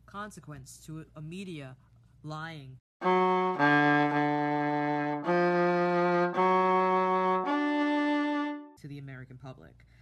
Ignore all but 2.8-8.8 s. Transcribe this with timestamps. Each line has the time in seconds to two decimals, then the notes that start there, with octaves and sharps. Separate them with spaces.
3.03 F#3
3.58 D3
4.13 D3
5.24 F3
6.35 F#3
7.47 D4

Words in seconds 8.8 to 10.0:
to the American public.